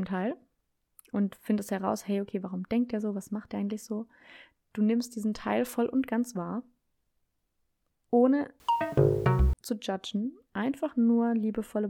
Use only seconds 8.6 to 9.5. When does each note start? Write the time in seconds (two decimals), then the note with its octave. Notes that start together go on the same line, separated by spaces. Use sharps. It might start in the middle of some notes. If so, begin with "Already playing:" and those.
8.69 A#5
8.81 D#4 E5
8.97 G#1 C#3
9.26 C3 F#3 A#4
9.39 C2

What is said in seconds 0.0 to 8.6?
Teil und findest heraus, hey, okay, warum denkt er so? Was macht er eigentlich so? Du nimmst diesen Teil voll und ganz wahr, ohne